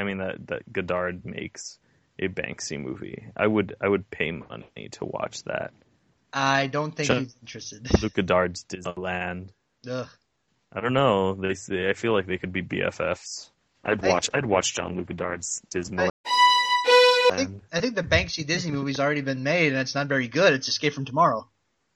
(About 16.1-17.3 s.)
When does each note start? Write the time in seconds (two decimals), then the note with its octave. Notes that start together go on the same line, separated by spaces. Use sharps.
16.29 B5
16.86 B4